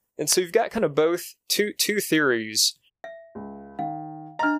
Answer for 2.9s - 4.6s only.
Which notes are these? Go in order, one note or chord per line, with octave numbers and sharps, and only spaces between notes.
E5
C#2
D#3 F5
D4 D#5 A#5 F6